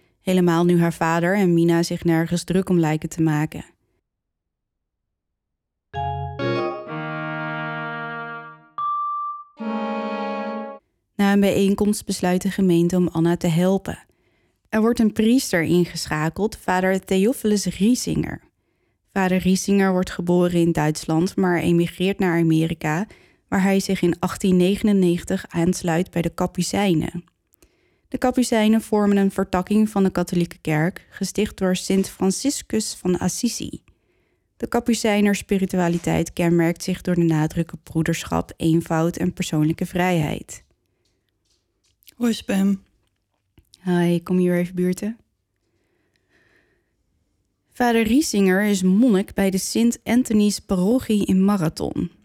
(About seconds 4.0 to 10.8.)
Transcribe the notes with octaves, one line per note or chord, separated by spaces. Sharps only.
F2 C#3 G#4 F5 G#5
B2 G3 C#4 F4 G#4 A#4 C5
F4 D#5 G5 C#6 D#6
D#3 A#3
D6
G#3 A3 C#4 A#4 D#5